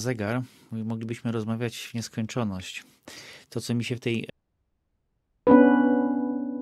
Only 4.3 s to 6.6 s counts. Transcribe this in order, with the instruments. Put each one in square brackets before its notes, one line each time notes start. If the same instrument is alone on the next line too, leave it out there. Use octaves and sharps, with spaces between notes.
[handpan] B3 C#4 D4 B4